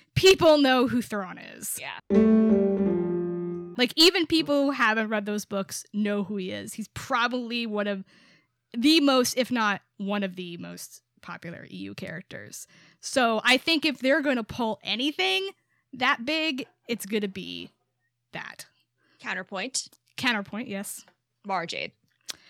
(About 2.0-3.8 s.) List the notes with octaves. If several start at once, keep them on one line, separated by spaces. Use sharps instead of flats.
G3
A3
G3
G3
F3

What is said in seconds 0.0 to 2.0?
People know who Thrawn is. Yeah.